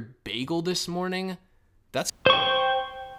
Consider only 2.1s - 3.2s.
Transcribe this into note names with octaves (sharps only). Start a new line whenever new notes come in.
C5 G5 C#6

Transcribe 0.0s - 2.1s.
bagel this morning? That's